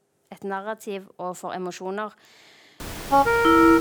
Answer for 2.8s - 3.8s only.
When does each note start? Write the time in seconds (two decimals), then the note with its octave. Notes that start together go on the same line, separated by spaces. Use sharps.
3.11 C#4
3.26 A#4
3.45 E4